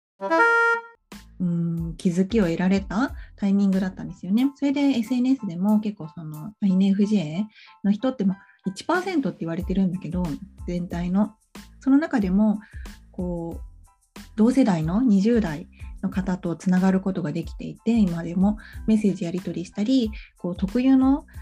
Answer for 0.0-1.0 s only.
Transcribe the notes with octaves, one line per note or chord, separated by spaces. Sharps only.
G3
E4
A#4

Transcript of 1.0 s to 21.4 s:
うん気づきを得られたタイミングだったんですよね。それで SNS でも結構その INFJ の人っても 1%って言われてるんだけど 全体のその中でもこう 同世代の20代 の方とつながることができていて今でもメッセージやり取りしたりこう特有の